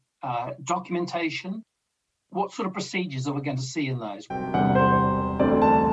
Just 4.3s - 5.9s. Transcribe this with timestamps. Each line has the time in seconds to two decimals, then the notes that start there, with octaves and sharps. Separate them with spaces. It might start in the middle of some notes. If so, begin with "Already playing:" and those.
Already playing: C3 F#3 G5
4.53 E1 E2 C3 G3 D4 F#5
4.75 C5
5.39 E1 D2 D3 A3 C4 D5
5.62 A5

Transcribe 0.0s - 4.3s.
uh, documentation, what sort of procedures are we going to see in those?